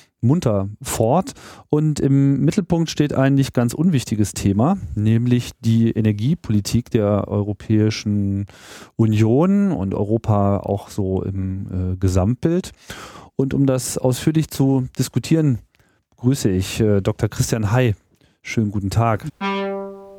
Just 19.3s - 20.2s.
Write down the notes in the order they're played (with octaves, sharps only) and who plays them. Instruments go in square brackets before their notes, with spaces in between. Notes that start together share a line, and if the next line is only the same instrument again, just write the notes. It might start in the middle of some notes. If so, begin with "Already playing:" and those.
[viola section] G3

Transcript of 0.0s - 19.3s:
munter fort. Und im Mittelpunkt steht ein nicht ganz unwichtiges Thema, nämlich die Energiepolitik der Europäischen Union und Europa auch so im äh, Gesamtbild. Und um das ausführlich zu diskutieren, grüße ich äh, Dr. Christian Hay. Schönen guten Tag.